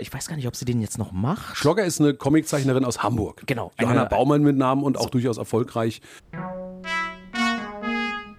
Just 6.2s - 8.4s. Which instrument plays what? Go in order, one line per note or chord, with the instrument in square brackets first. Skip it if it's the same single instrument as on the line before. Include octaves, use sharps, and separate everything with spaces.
[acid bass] E3
F#3
[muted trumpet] E4
[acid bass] A#3 [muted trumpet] F#4
[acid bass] G#3
[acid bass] A#3 [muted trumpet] G#4
[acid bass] G#3